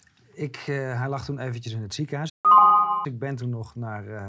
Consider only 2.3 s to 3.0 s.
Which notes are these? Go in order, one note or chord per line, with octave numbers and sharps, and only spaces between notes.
D#6
C6
G#5